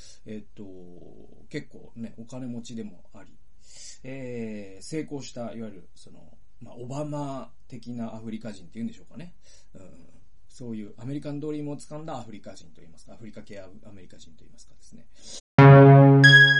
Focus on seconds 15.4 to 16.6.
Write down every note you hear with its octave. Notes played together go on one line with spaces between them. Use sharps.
C#3
G#6